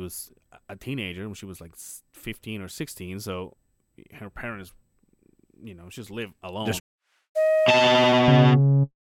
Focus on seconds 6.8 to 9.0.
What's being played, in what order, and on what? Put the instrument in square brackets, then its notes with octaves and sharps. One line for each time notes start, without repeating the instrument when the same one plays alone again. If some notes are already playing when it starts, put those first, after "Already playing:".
[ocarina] D#5
[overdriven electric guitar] B2 A5
[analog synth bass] C#3